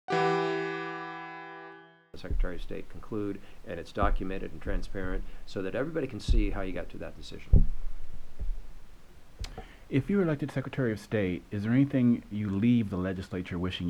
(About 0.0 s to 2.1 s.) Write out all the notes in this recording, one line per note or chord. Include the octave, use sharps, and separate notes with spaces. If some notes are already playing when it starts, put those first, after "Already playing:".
E3 G4 F#5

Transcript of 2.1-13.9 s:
the Secretary of State conclude, and it's documented and transparent so that everybody can see how you got to that decision. If you were elected Secretary of State, is there anything you leave the legislature wishing